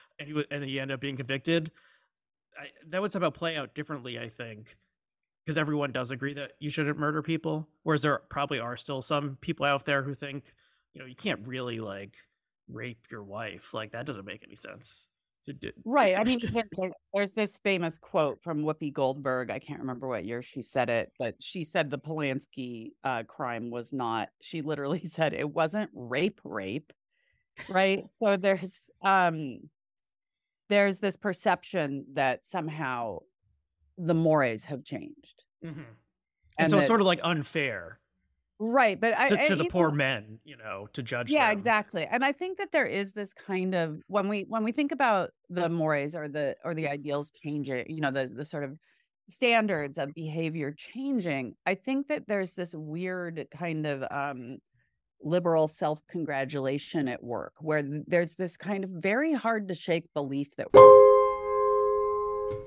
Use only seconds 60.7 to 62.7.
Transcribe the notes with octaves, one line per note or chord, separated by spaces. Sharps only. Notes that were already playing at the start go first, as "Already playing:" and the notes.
G#4 C5 C6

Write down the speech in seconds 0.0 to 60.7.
and he was and he ended up being convicted. I, that would somehow play out differently, I think, because everyone does agree that you shouldn't murder people. Whereas there probably are still some people out there who think, you know, you can't really like rape your wife. Like that doesn't make any sense. Right. I mean, there's this famous quote from Whoopi Goldberg. I can't remember what year she said it, but she said the Polanski uh, crime was not, she literally said it wasn't rape, rape. Right. so there's, um, there's this perception that somehow the mores have changed. Mm-hmm. And, and, so that, it's sort of like unfair. Right, but I, to, to the poor know, men, you know, to judge yeah, them. exactly. And I think that there is this kind of when we when we think about the mores or the or the ideals changing, you know, the the sort of standards of behavior changing, I think that there's this weird kind of um liberal self-congratulation at work where there's this kind of very hard to shake belief that